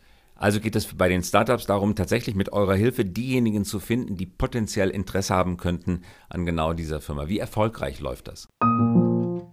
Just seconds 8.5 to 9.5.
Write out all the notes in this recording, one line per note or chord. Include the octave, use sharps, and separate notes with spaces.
A#2 D#6
A#2
F3